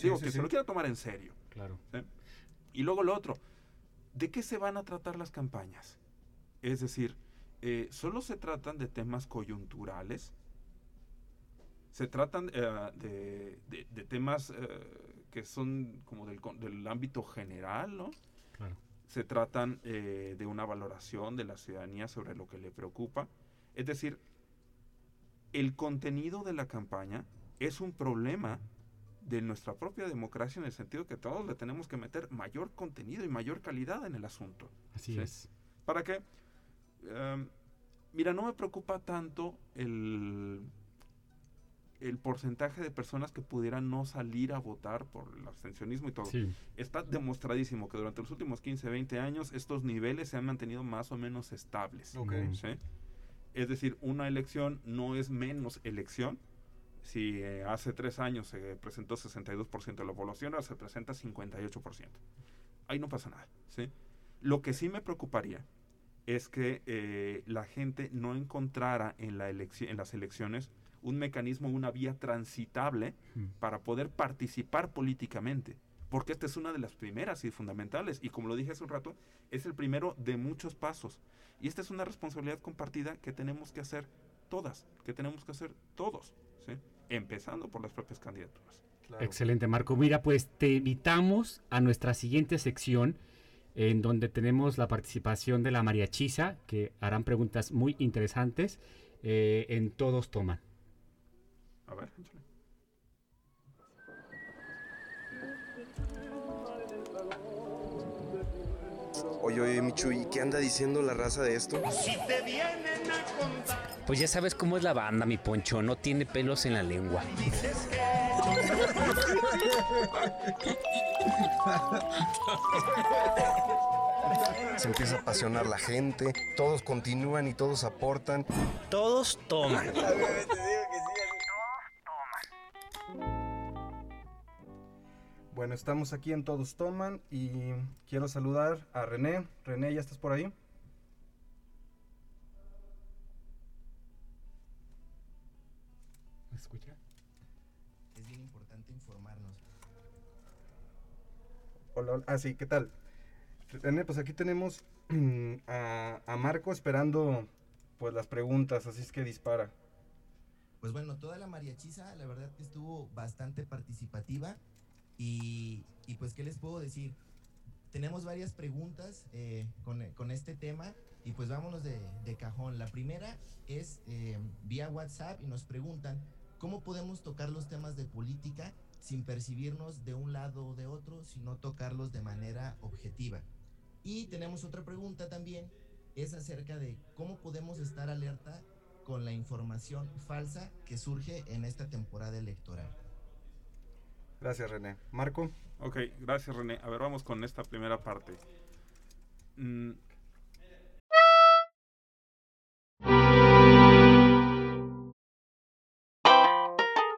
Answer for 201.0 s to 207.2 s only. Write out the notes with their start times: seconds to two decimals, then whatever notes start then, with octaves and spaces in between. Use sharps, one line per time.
201.13 E5
203.05 C2 B3 G4 A#4 B4
206.25 E3 C4 G5 B5 D6
206.44 F3
206.79 A#4
206.96 G#4 A4